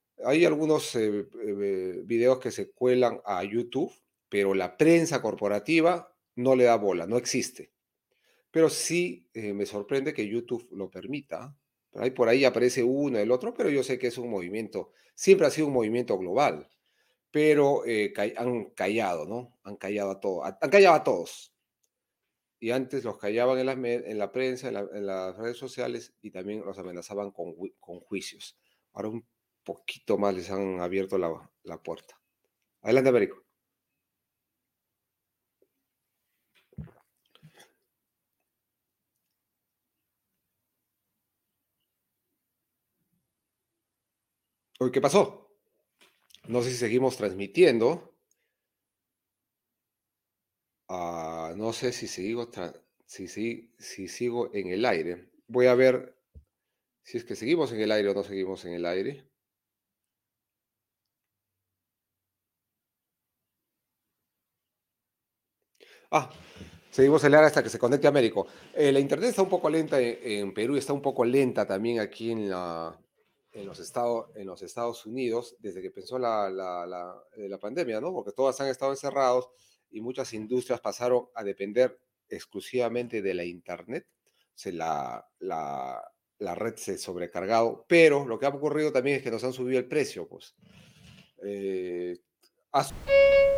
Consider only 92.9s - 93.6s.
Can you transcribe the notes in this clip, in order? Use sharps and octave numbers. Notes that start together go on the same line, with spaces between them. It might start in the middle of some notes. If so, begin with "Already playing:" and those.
C#5